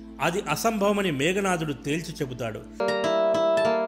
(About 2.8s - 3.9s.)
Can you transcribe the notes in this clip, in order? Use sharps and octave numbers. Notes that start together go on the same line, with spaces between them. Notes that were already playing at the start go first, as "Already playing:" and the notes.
Already playing: G3 A#3
A#5
E4
E4
A5
A#3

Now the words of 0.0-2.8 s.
అది అసంభవమని మేఘనాథుడు తేల్చి చెబుతాడు.